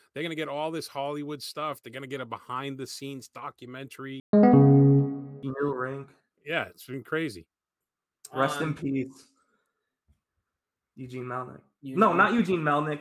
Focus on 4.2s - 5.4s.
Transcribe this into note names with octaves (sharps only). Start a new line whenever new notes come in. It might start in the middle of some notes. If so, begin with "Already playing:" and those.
G#3
B3
C#3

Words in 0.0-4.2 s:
They're gonna get all this Hollywood stuff. They're gonna get a behind the scenes documentary.